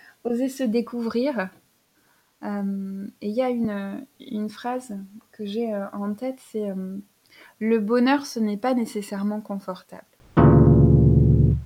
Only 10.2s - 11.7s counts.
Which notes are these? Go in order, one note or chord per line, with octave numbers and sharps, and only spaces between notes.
D2 A#2 C#3 E3